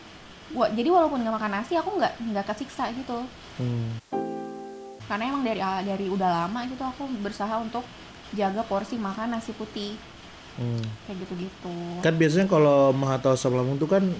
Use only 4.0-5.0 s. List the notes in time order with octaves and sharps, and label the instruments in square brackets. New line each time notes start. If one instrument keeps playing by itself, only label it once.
[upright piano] E3 A3 C4 G4 G5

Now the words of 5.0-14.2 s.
karena emang dari dari udah lama gitu aku berusaha untuk jaga porsi makan nasi putih Hmm. kayak gitu gitu Kan biasanya kalau atau asam lambung itu kan